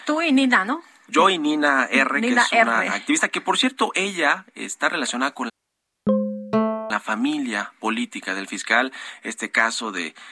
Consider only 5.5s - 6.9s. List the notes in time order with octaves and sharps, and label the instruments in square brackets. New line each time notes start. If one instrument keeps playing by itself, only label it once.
[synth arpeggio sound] G#3 C5
[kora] A3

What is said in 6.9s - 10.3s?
la familia política del fiscal, este caso de